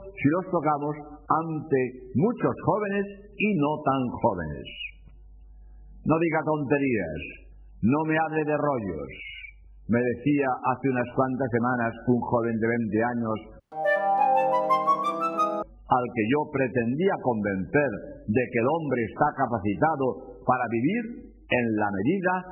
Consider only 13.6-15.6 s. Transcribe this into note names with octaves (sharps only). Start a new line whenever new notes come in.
D#3
D5
G3
C4 G#5
A5
D#3
B5
D#3 C6
E3 C#6
D6
E3
E6
G#3
D#6